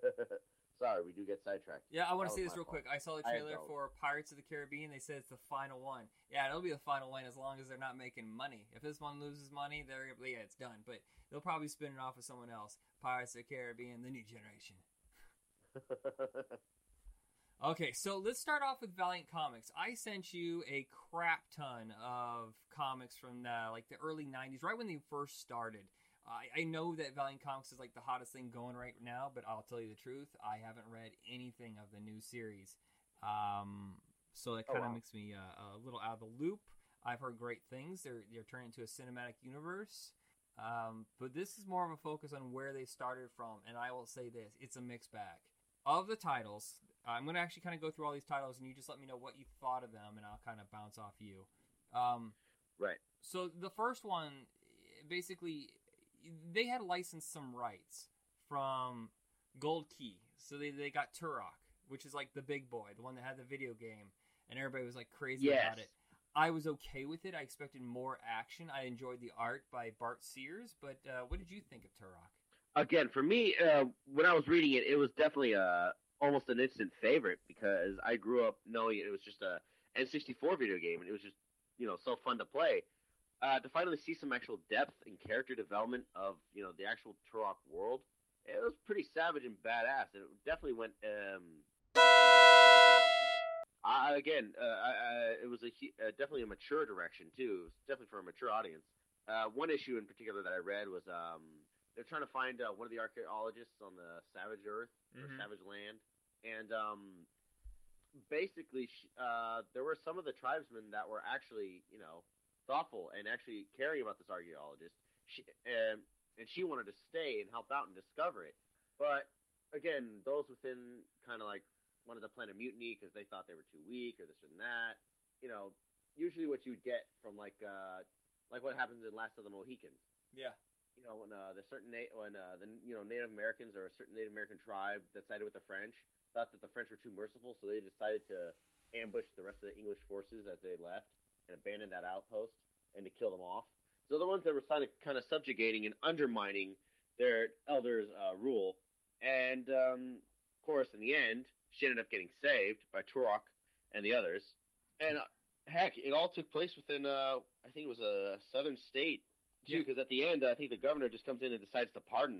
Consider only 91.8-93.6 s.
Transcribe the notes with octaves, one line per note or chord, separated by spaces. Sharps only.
B4 E5 F5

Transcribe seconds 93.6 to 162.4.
I, again, uh, I, I, it was a uh, definitely a mature direction too. It was definitely for a mature audience. Uh, one issue in particular that I read was um, they're trying to find uh, one of the archaeologists on the Savage Earth or Mhm. Savage Land, and um, basically, uh, there were some of the tribesmen that were actually, you know, thoughtful and actually caring about this archaeologist. She, and, and she wanted to stay and help out and discover it. But again, those within kind of like wanted to plan a mutiny because they thought they were too weak or this and that. You know, usually what you get from like uh, like what happens in Last of the Mohicans Yeah. you know, when uh, the certain na- when uh, the you know Native Americans or a certain Native American tribe that sided with the French thought that the French were too merciful, so they decided to ambush the rest of the English forces as they left and abandon that outpost and to kill them off. So the ones that were kind of, kind of subjugating and undermining their elders' uh, rule, and um, of course, in the end, she ended up getting saved by Turok and the others. And uh, heck, it all took place within uh, I think it was a southern state too, Yeah. because at the end, I think the governor just comes in and decides to pardon